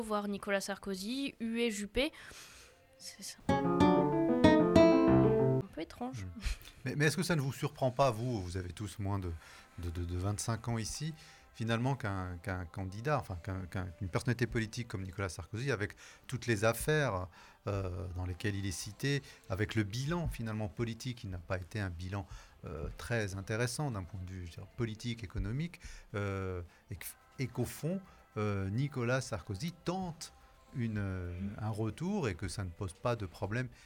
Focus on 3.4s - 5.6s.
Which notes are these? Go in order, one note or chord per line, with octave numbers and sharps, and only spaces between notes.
C#3 C#4
F3
F#3 D4
D3
E4
B3
A3 D#4
F3
A3 E4
C4
C2
A3
C3